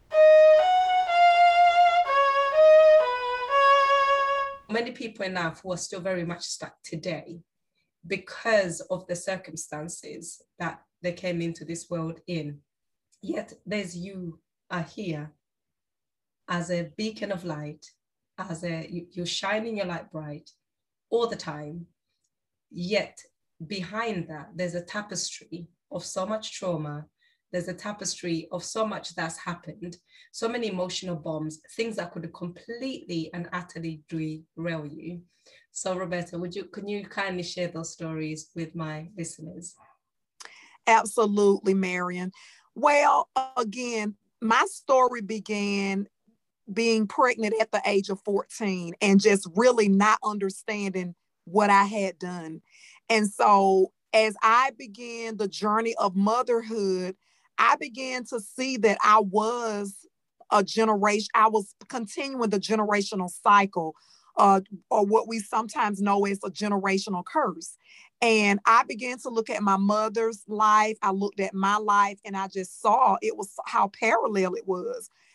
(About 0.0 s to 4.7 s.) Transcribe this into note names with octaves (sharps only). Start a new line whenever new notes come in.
D#5
F#5
F5
C#5
D#5
B4
C#5